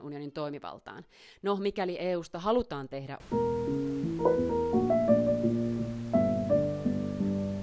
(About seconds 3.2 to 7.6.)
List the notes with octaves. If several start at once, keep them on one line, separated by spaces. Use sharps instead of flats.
E1 A#4
C#3
E3
A#4
B4
E2
A#4
A#1 F#4
E5
A#1 D5
D5
A#2
A#2
G1 E5
D3 D5
G1
G2